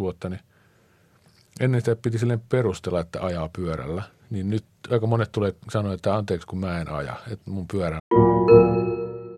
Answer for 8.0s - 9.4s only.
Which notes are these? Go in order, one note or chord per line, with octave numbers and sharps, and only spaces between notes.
A#2 F#3 A#3 F4
A#2 F#3 A#3 A#4